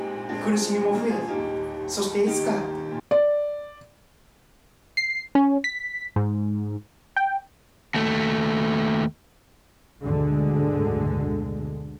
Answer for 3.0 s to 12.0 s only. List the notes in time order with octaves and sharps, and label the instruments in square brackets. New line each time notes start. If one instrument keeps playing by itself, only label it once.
[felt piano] D5
[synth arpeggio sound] C7
C#4
B6
G#2
G5
[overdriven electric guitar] D#2 A3
[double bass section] F#1 D2 G#2 B2 D3 G#3